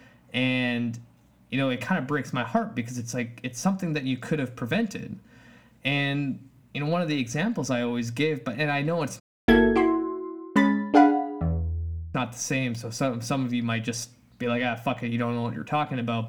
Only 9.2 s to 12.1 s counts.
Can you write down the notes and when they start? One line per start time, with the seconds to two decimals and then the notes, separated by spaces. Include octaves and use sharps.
9.48 G1 A#3 E4 F#4 A4 G#6
9.76 E4 F#4 C6
10.56 G#3 C#4 B5 A6
10.94 D4 G#4 F5 F#5 B5
11.41 E2